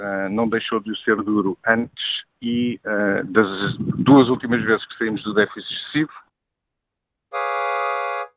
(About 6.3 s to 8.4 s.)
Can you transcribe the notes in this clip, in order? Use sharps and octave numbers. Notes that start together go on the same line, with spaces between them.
G#4 B4 C#5 F5 D6 D#6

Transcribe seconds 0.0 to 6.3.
não deixou de ser duro antes e das duas últimas vezes que saímos do déficit excessivo,